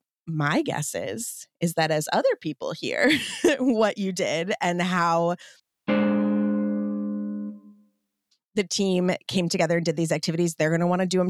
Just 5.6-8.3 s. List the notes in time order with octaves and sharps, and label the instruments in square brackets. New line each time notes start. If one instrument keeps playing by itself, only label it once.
[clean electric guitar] G#3 D4 C5 D5